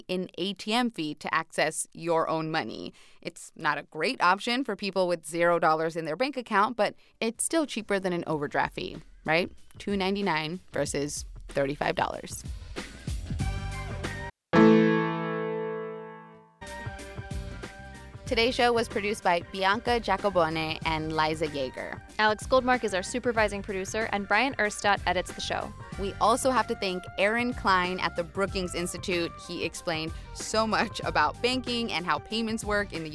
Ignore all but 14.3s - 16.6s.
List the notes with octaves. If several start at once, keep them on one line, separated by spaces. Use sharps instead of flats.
E3 A3